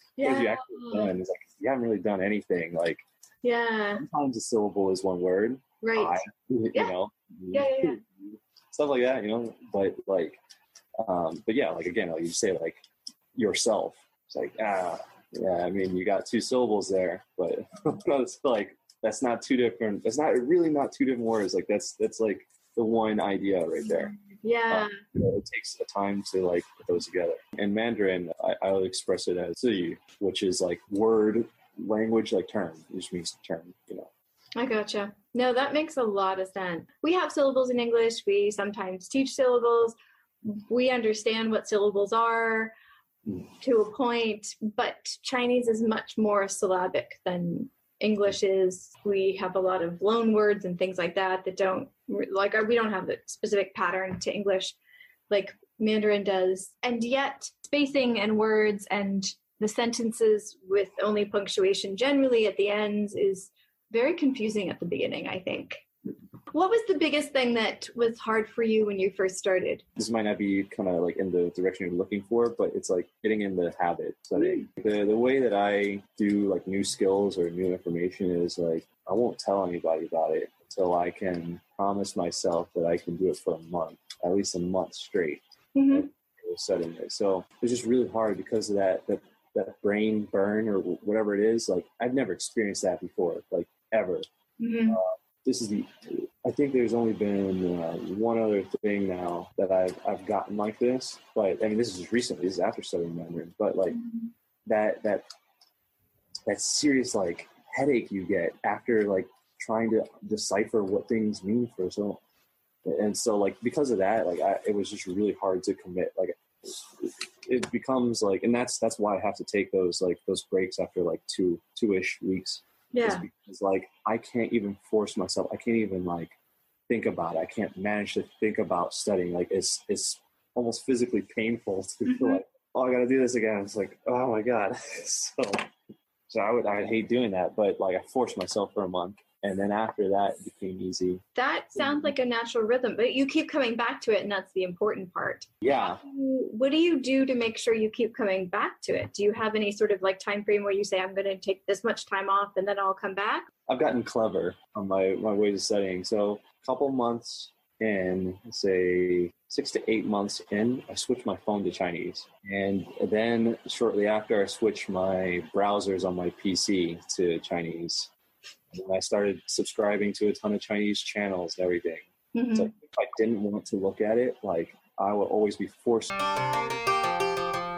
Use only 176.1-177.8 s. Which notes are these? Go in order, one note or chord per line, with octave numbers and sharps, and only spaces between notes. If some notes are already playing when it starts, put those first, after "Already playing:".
Already playing: G3
D4
C3
A#3
A#3
G4
F3
G4
F3
F3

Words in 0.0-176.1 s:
what have you actually done it's like you haven't really done anything. Like Yeah. sometimes a syllable is one word. Right. I, you Yeah. know? Yeah, yeah, stuff like that you know? But like um but yeah like again like you say like yourself. It's like ah yeah i mean you got two syllables there but it's like that's not two different that's not really not two different words. Like that's that's like the one idea right there Yeah. you know, it takes a time to like put those together in mandarin i, I would express it as "zi," which is like word language like term which means term you know I gotcha. No, that makes a lot of sense. We have syllables in English. We sometimes teach syllables. We understand what syllables are Mm. to a point, but Chinese is much more syllabic than English is. We have a lot of loan words and things like that that don't like we don't have the specific pattern to English like Mandarin does. And yet, spacing and words and the sentences with only punctuation generally at the ends is very confusing at the beginning, I think. What was the biggest thing that was hard for you when you first started? this might not be kind of like in the direction you're looking for, but it's like getting in the habit studying. The the way that I do like new skills or new information is like I won't tell anybody about it until I can promise myself that I can do it for a month, at least a month straight. Mm-hmm. it, so it's just really hard because of that that that brain burn or whatever it is. Like I've never experienced that before, like ever. Mm-hmm. this is the I think there's only been uh, one other thing now that I've I've gotten like this, but I mean this is just recently. This is after studying Mandarin, but like that that that serious like headache you get after like trying to decipher what things mean for so and so like because of that like I, it was just really hard to commit like it becomes like and that's that's why I have to take those like those breaks after like two two ish weeks Yeah. because like I can't even force myself. I can't even like think about it. I can't manage to think about studying. Like it's it's almost physically painful to feel Mhm. like, oh, I got to do this again. It's like, oh my god. so so I would I hate doing that, but like I forced myself for a month, and then after that it became easy. That sounds like a natural rhythm, but you keep coming back to it, and that's the important part. Yeah. What do you do to make sure you keep coming back to it? Do you have any sort of like time frame where you say, I'm going to take this much time off and then I'll come back? I've gotten clever on my, my way to studying. So a couple months in, say six to eight months in, I switched my phone to Chinese. And then shortly after, I switched my browsers on my PC to Chinese. And I started subscribing to a ton of Chinese channels and everything. Mhm. So if I didn't want to look at it, like I would always be forced